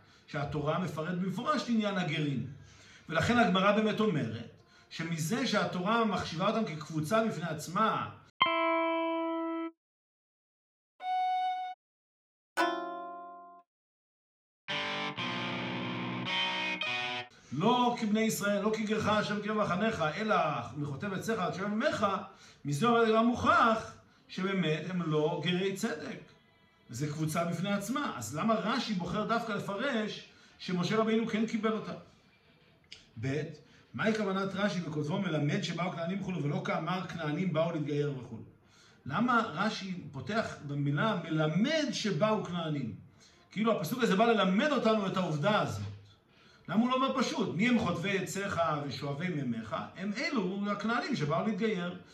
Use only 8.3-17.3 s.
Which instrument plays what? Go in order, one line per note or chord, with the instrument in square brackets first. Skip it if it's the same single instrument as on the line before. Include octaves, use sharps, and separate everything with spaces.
[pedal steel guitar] E4 C6
[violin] F#5
[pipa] F#3 C#4 E4 F4
[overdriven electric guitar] D3 G3
B1 F3
F#3 D#4
F#4 D#5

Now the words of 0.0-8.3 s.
שהתורה מפרט במפורש את עניין הגרים. ולכן הגמרא באמת אומרת, שמזה שהתורה מחשיבה אותם כקבוצה בפני עצמה,